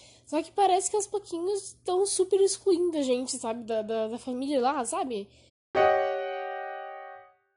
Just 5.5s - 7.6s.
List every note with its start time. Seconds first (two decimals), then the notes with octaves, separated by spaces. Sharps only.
5.75 G4 C#5 D#5 F#5